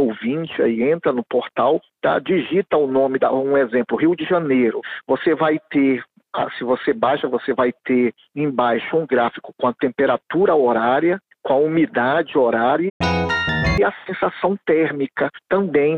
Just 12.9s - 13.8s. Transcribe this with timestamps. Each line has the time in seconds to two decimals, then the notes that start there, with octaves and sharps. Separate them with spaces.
13.00 F2 E4 G#4 B4 F#5
13.29 A#5 F6 A#6
13.47 D#2 A6
13.62 B1 E2 E4 C#5 C7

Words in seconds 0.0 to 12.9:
ouvinte aí entra no portal, tá, digita o nome, da, um exemplo, Rio de Janeiro, você vai ter ah, se você baixa, você vai ter embaixo um gráfico com a temperatura horária, com a umidade horária